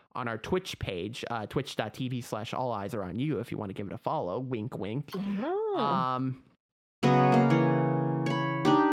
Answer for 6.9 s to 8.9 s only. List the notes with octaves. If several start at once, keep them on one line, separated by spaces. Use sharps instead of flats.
C#3 F#3 B3 D#5
A#3 F5
E3 C#5
C#5 B5
D4 D#4 G4